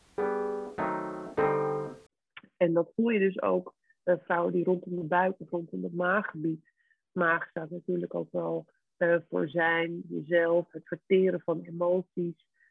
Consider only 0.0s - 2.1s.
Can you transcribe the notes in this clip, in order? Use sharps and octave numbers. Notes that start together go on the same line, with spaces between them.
G3 B3 D4 G#4
D#3 F#3 A3 C4 D#4
D3 G3 C4 D#4 A4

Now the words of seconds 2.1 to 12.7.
En dat voel je dus ook vrouwen die rondom de buik of rondom het maaggebied. Maag staat natuurlijk ook wel uh, voor zijn, jezelf, het verteren van emoties.